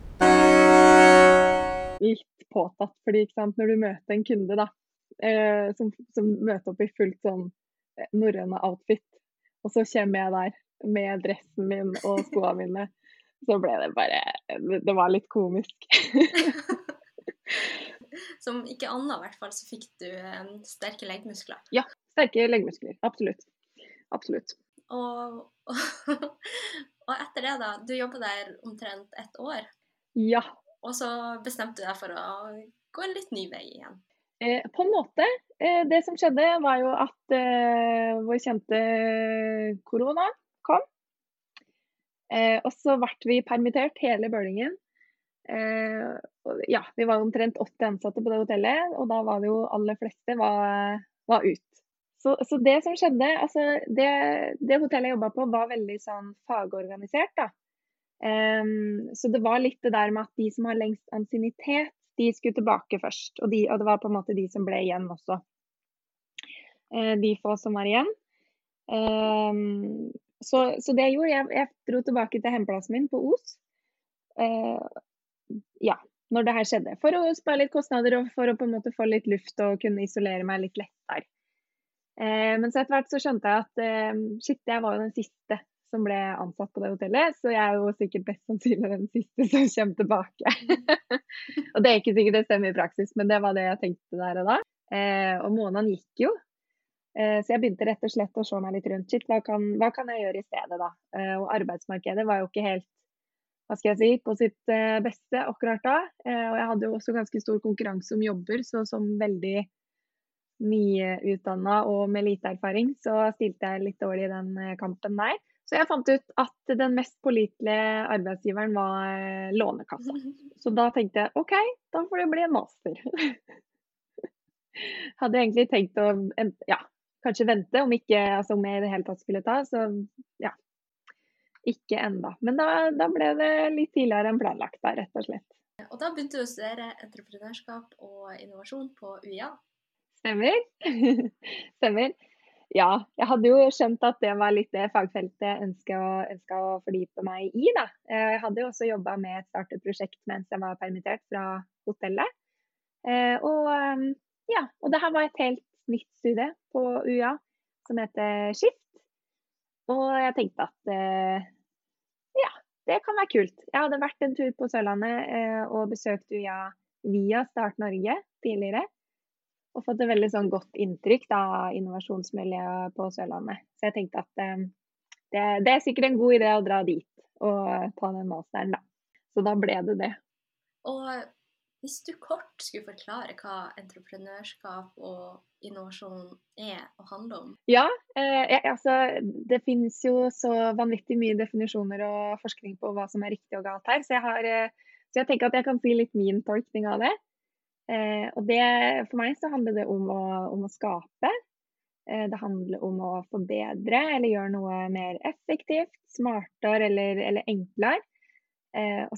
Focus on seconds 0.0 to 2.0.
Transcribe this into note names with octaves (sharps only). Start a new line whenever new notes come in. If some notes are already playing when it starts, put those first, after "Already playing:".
F#3 C#4 D#4 F#5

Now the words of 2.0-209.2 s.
litt påtatt. fordi sant, når du møter en kunde da, som, som møter opp i fullt sånn norrøne outfit, og så kommer jeg der med dressen min og skoene mine, så ble det bare Det var litt komisk. Som ikke annet, i hvert fall, så fikk du um, sterke leggmuskler. Ja, sterke leggmuskler. Absolutt. Absolutt. Og, og, og, etter det, da. Du jobba der omtrent ett år. Ja. Og så bestemte du deg for å gå en litt ny vei igjen. Eh, på en måte. Eh, det som skjedde, var jo at eh, vår kjente korona kom. Eh, og så ble vi permittert, hele bølingen. Eh, ja, vi var omtrent 80 ansatte på det hotellet, og da var det jo aller fleste var, var ut. Så, så, det som skjedde, altså det, det hotellet jeg jobba på var veldig sånn fagorganisert, da. Um, så det var litt det der med at de som har lengst ansiennitet, de skulle tilbake først. Og, de, og, det var på en måte de som ble igjen også. Uh, de få som var igjen. Um, så, så, det jeg gjorde, jeg, jeg dro tilbake til hjemplassen min på Os. Uh, ja, når det her skjedde. For å spare litt kostnader og for å på en måte få litt luft og kunne isolere meg litt lettere. Eh, men så etter hvert så skjønte jeg at eh, shit, jeg var jo den siste som ble ansatt på det hotellet, så jeg er jo sikkert best sannsynlig den siste som kommer tilbake. og det er ikke sikkert det stemmer i praksis, men det var det jeg tenkte der og da. Eh, og månedene gikk jo. Eh, så jeg begynte rett og slett å se meg litt rundt. Shit, hva kan, hva kan jeg gjøre i stedet, da? Eh, og arbeidsmarkedet var jo ikke helt hva skal jeg si, på sitt eh, beste akkurat da. Eh, og jeg hadde jo også ganske stor konkurranse om jobber, så som veldig nyutdanna og med lite erfaring, så stilte jeg litt dårlig i den eh, kampen der. Så jeg fant ut at den mest pålitelige arbeidsgiveren var Lånekassa. Så da tenkte jeg OK, da får det bli en master. Hadde egentlig tenkt å ja, kanskje vente, om ikke altså om jeg i det hele tatt skulle ta. Så ja, ikke enda. Men da, da, ble det litt tidligere enn planlagt, da, rett og slett. Og da begynte du å studere entreprenørskap og innovasjon på UiA? Stemmer. Stemmer. Ja, jeg hadde jo skjønt at det var litt det fagfeltet jeg ønska å, å, fordype meg i. da. Eh, jeg hadde jo også jobba med et startet-prosjekt mens jeg var permittert fra hotellet. Eh, og ehm, ja, og det her var et helt nytt studie på UiA som heter Skift. Og jeg tenkte at eh, ja, det kan være kult. Jeg hadde vært en tur på Sørlandet og besøkt UiA via Start Norge tidligere. Og fått et veldig sånn godt inntrykk av innovasjonsmiljøet på Sørlandet. Så jeg tenkte at eh, det, det, er sikkert en god idé å dra dit og ta den masteren, da. Så da ble det det. Og hvis du kort skulle forklare hva entreprenørskap og innovasjon er og handler om? Ja, eh, altså det finnes jo så vanvittig mye definisjoner og forskning på hva som er riktig og galt her. Så jeg, har, eh, så jeg tenker at jeg kan si litt min tolkning av det. Eh, og det, for meg så handler det om å, om å skape. Eh, det handler om å forbedre eller gjøre noe mer effektivt, smartere eller, eller enklere. Eh, og